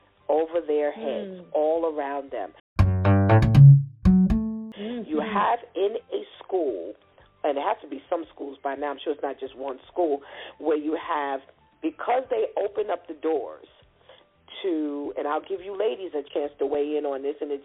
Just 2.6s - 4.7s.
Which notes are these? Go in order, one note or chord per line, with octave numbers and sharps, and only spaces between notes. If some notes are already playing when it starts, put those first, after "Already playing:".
F#2
G2
A2
A2
C#3
F#3
A3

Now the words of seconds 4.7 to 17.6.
Mm-hmm. You have in a school, and it has to be some schools by now, I'm sure it's not just one school, where you have, because they open up the doors, to, and I'll give you ladies a chance to weigh in on this, and it